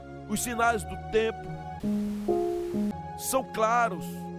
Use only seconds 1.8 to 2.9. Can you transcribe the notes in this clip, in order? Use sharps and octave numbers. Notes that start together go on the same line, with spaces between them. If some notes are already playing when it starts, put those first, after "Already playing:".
G#3
F4 G#4
G#3